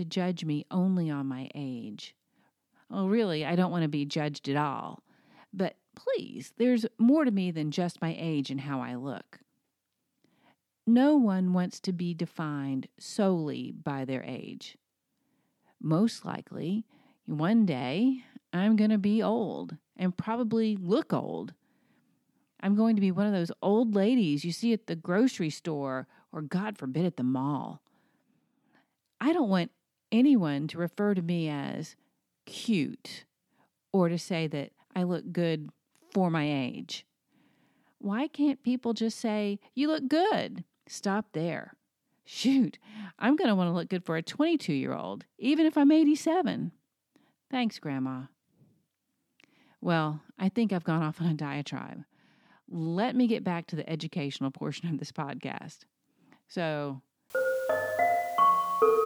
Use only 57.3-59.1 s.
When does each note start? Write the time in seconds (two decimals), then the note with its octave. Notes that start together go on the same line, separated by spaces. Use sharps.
57.35 C5
57.69 D#5
57.99 F5
58.38 C#6
58.82 A4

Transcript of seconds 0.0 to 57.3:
judge me only on my age. Well, really, I don't want to be judged at all. But please, there's more to me than just my age and how I look. No one wants to be defined solely by their age. Most likely, one day I'm going to be old and probably look old. I'm going to be one of those old ladies you see at the grocery store or, God forbid, at the mall. I don't want anyone to refer to me as cute or to say that I look good for my age. Why can't people just say, You look good? Stop there. Shoot, I'm going to want to look good for a 22 year old, even if I'm 87. Thanks, Grandma. Well, I think I've gone off on a diatribe. Let me get back to the educational portion of this podcast. So,